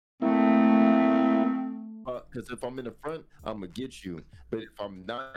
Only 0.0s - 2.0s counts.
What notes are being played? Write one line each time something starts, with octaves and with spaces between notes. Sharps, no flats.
A3 A#3 C4 E4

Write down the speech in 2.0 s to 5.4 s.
uh, because if I'm in the front, I'm gonna get you. But if I'm not